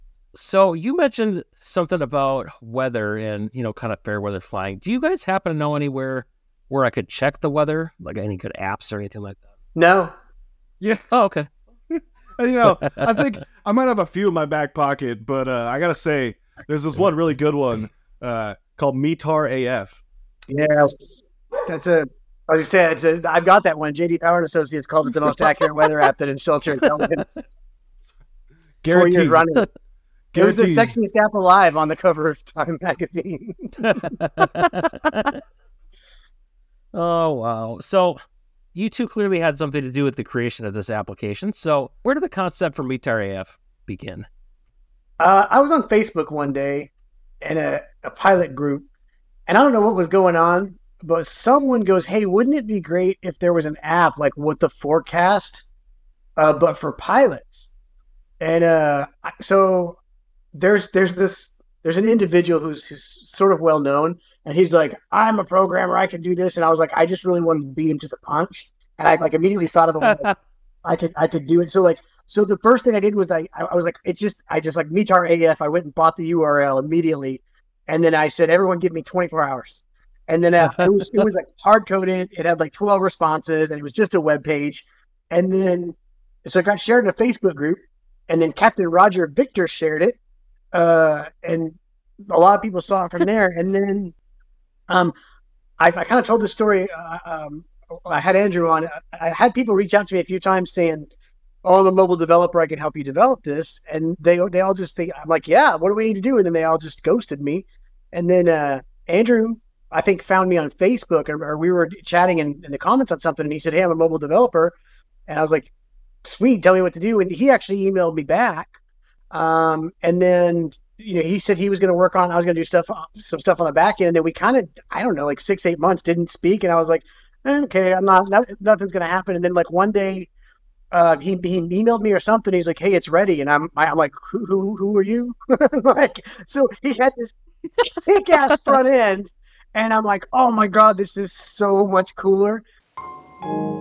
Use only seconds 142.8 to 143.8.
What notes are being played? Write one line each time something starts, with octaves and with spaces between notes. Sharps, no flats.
C6
G#2 D#3 F#3 G#5